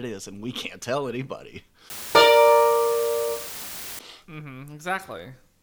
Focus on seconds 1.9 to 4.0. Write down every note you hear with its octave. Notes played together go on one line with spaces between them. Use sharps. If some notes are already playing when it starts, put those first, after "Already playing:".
A#4 D5